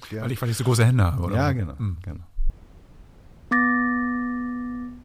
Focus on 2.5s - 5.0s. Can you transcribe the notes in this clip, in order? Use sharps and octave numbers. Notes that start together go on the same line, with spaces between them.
B3 D6 A6 A#6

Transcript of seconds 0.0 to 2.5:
Ja. Weil ich, weil ich so große Hände habe, oder? Ja, genau, Hm. genau.